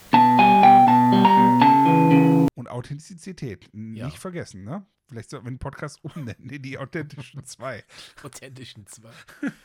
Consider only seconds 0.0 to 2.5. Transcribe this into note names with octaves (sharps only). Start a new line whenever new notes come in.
B2 A5
G3 G#5
B2 G5
B2 A5
G3
A#5
B2
C#3 A5
E3
C#3